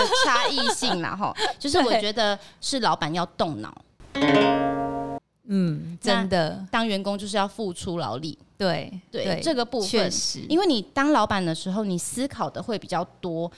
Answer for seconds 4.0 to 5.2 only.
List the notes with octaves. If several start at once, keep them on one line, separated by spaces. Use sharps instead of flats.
C#4
D3
C#3
G#3
A#3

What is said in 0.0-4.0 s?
差异性啦，哈，就是我对。觉得是老板要动脑，